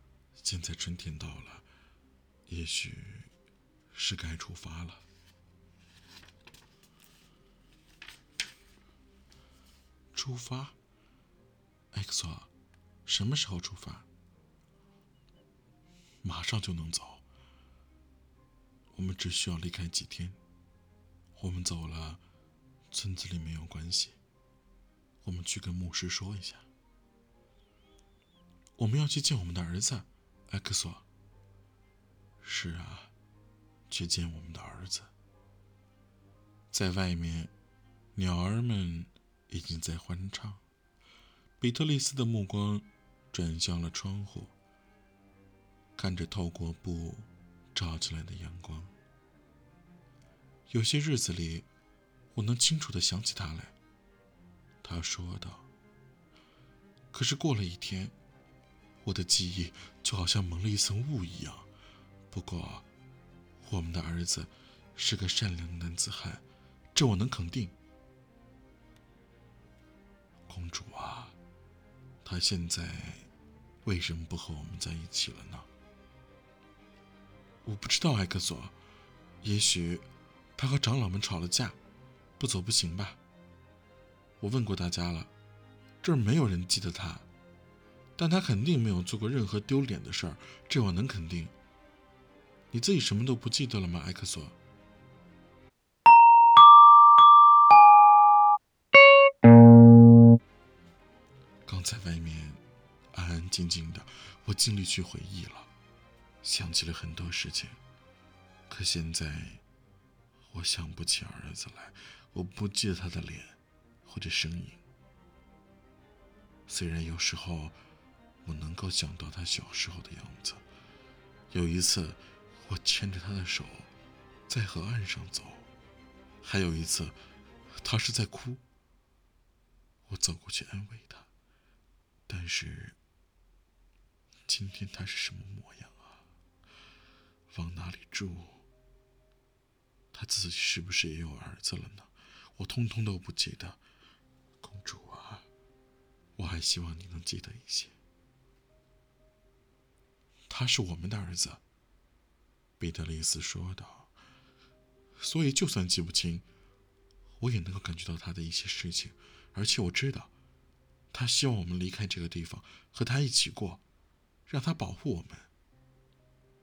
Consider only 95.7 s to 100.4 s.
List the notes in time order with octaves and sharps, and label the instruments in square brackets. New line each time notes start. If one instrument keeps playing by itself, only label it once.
[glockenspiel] A#5
D6
D6
G#5
[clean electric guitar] C#5
A#2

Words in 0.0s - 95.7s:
现在春天到了，也许是该出发了。出发，X 索，什么时候出发？马上就能走。我们只需要离开几天。我们走了，村子里没有关系。我们去跟牧师说一下。我们要去见我们的儿子艾克索。是啊，去见我们的儿子。在外面，鸟儿们。已经在欢唱。比特利斯的目光转向了窗户，看着透过布照进来的阳光。有些日子里，我能清楚的想起他来。他说道。可是过了一天，我的记忆就好像蒙了一层雾一样。不过，我们的儿子是个善良的男子汉，这我能肯定。公主啊，他现在为什么不和我们在一起了呢？我不知道，艾克索。也许他和长老们吵了架，不走不行吧。我问过大家了，这儿没有人记得他，但他肯定没有做过任何丢脸的事儿，这我能肯定。你自己什么都不记得了吗，艾克索？